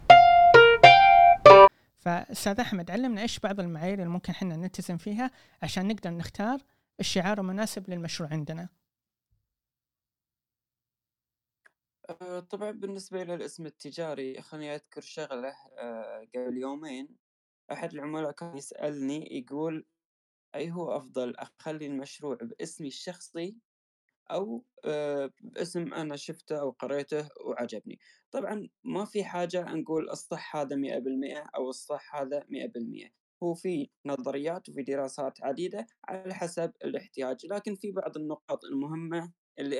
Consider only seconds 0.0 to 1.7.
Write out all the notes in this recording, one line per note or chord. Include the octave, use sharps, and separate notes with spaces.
F5
A#4
F5 G5
G3 D5